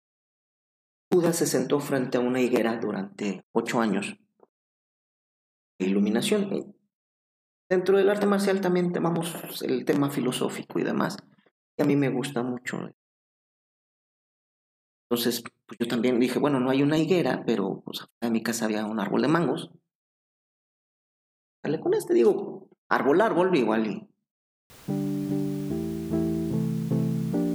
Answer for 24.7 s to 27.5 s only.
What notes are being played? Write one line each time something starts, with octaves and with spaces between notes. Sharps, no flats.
D3 G3 D4 G4
D3 G3 D4 G4
E2 E3 A3 E4 G4
E2 E3 A3 E4 G4
C3 E3 A3
C3 E3 A3
F3 A#3 D4 G4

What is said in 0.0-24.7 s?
Buda se sentó frente a una higuera durante ocho años iluminación. Dentro del arte marcial también tenemos el tema filosófico y demás. A mí me gusta mucho. Entonces, pues yo también dije, bueno, no hay una higuera, pero pues en mi casa había un árbol de mangos. Dale con este, digo, árbol, árbol, igual y...